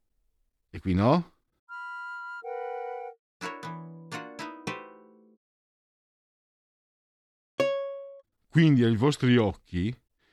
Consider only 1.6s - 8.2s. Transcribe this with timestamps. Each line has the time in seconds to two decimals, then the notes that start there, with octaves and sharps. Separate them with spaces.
1.68 B5 F6
2.43 A#4 B4 F#5 G5
3.41 D4 E4 F#4 A#4 C#5
3.63 E3 B3
4.12 A#3 D4 F4 F#4 F#5
4.39 B3 D#4 E4
4.67 A3 F#4 G4 B4 C5
7.60 C#5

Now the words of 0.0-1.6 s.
e qui no?